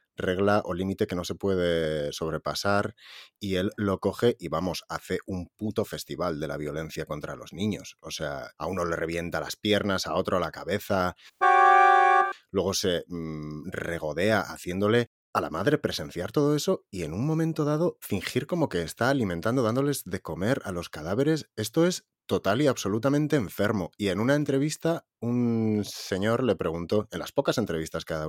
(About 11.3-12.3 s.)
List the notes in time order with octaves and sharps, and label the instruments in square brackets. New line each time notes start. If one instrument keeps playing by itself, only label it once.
[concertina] F#4 G4 C#5 G5 D6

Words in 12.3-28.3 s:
luego se mm, regodea haciéndole a la madre presenciar todo eso y en un momento dado fingir como que está alimentando, dándoles de comer a los cadáveres, esto es total y absolutamente enfermo. Y en una entrevista, un señor le preguntó, en las pocas entrevistas que ha dado